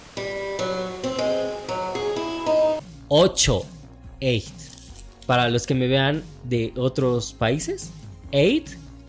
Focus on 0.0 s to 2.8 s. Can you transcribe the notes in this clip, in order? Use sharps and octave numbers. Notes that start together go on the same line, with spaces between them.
G3
F#3
C4
G#3
F#3
G#4
E4
D#4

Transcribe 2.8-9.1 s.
8. 8. Para los que me vean de otros países, 8